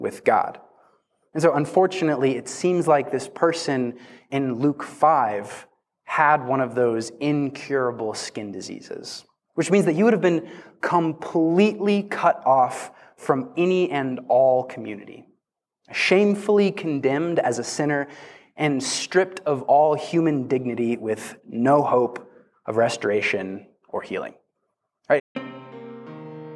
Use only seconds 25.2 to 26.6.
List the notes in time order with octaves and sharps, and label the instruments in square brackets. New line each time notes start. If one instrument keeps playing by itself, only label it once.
[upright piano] C3 [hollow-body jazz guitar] C4
[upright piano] A#3
D#3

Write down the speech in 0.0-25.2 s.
with God. And so, unfortunately, it seems like this person in Luke 5 had one of those incurable skin diseases, which means that you would have been completely cut off from any and all community, shamefully condemned as a sinner, and stripped of all human dignity with no hope of restoration or healing. Right?